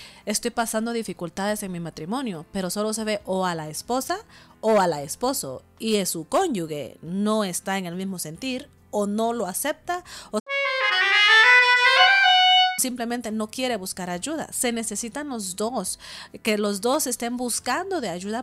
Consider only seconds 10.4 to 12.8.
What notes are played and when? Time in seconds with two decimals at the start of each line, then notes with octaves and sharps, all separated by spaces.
10.49 C#5
10.65 C5
10.81 G#4
10.91 F#4
11.01 G4
11.12 G#4
11.28 A4
11.43 B4
11.60 B4
11.76 B4
11.86 C5
11.97 F#5
12.07 G5
12.23 F#5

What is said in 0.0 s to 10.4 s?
estoy pasando dificultades en mi matrimonio, pero solo se ve o a la esposa o a la esposo y es su cónyuge no está en el mismo sentir o no lo acepta o